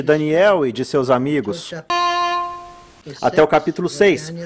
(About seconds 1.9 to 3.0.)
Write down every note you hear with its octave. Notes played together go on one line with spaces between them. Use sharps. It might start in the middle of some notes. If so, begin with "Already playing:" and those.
Already playing: F4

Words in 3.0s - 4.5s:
até o capítulo 6,